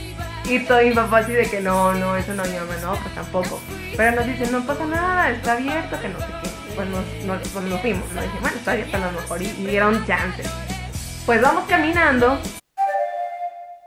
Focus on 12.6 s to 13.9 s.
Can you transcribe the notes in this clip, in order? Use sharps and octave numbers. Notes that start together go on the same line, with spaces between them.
G5
D5
F5